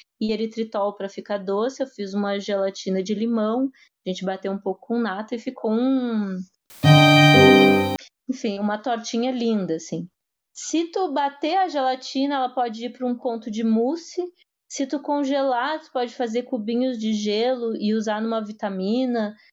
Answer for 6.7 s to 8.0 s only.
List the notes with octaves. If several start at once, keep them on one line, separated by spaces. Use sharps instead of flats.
D3 D#5 G5
G2 C4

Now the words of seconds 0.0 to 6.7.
e eritritol para ficar doce. Eu fiz uma gelatina de limão, a gente bateu um pouco com nata e ficou um,